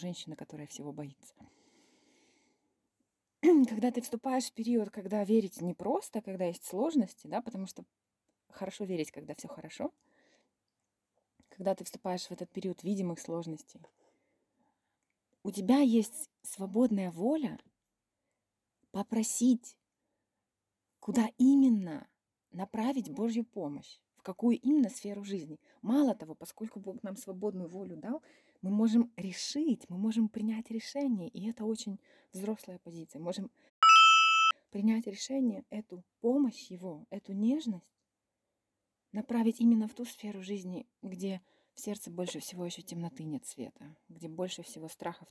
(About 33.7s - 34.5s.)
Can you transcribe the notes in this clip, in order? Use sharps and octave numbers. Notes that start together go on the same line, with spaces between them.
E6
E7
G7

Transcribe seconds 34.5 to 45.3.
принять решение, эту помощь Его, эту нежность направить именно в ту сферу жизни, где в сердце больше всего еще темноты нет света, где больше всего страхов,